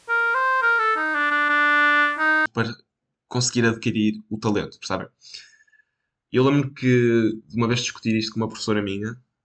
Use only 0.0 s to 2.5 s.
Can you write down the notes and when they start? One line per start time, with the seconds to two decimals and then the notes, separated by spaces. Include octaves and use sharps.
0.09 A#4
0.34 C5
0.62 A#4
0.78 A4
0.96 D#4
1.14 D4
1.31 D4
1.49 D4
2.19 D#4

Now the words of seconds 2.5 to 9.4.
para conseguir adquirir o talento, percebem? Eu lembro que uma vez discutir isto com uma professora minha,